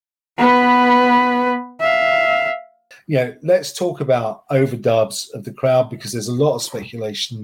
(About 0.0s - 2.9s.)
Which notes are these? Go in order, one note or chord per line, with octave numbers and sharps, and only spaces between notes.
B3 B4
E5 F5